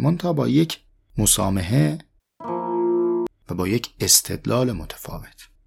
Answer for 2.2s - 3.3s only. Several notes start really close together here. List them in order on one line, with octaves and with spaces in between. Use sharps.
E4 A#3 F3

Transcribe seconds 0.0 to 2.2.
منتها با یک مسامحه